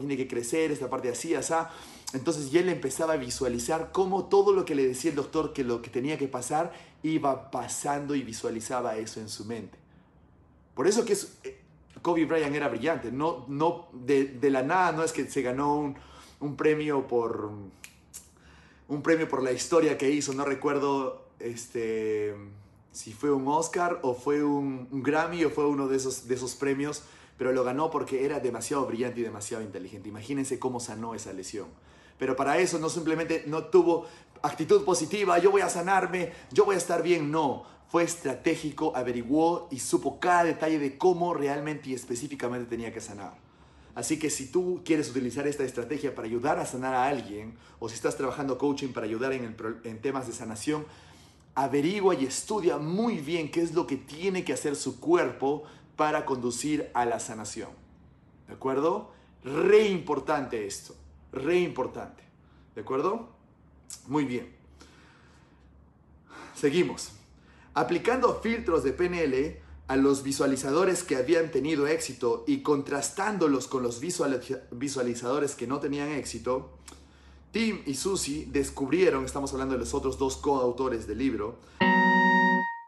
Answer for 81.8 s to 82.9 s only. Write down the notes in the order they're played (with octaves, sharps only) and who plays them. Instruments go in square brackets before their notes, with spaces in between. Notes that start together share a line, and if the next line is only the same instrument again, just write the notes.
[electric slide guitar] F#3 G3 B3 [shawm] A#5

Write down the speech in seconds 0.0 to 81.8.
tiene que crecer, esta parte así, así. Entonces él empezaba a visualizar cómo todo lo que le decía el doctor que lo que tenía que pasar iba pasando y visualizaba eso en su mente. Por eso que eh, Kobe Bryant era brillante. No, no, de, la nada no es que se ganó un, un premio por un premio por la historia que hizo. No recuerdo este si fue un Oscar o fue un, Grammy o fue uno de esos, de esos premios, pero lo ganó porque era demasiado brillante y demasiado inteligente. Imagínense cómo sanó esa lesión. Pero para eso no simplemente no tuvo actitud positiva, yo voy a sanarme, yo voy a estar bien, no. Fue estratégico, averiguó y supo cada detalle de cómo realmente y específicamente tenía que sanar. Así que si tú quieres utilizar esta estrategia para ayudar a sanar a alguien, o si estás trabajando coaching para ayudar en, en temas de sanación, averigua y estudia muy bien qué es lo que tiene que hacer su cuerpo para conducir a la sanación. ¿De acuerdo? Re importante esto, re importante. ¿De acuerdo? Muy bien. Seguimos. Aplicando filtros de PNL a los visualizadores que habían tenido éxito y contrastándolos con los visualizadores que no tenían éxito, Tim y Susie descubrieron, estamos hablando de los otros dos coautores del libro,